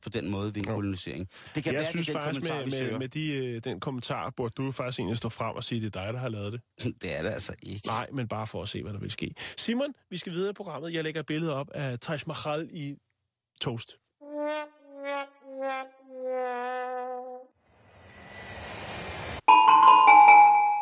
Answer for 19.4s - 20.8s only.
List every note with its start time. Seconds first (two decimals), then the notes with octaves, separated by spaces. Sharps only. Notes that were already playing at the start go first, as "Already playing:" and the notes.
19.48 A5 B5
19.68 A#5 C6
19.83 C6
19.88 A5 B5
20.07 G#5 A#5
20.28 G#5 A#5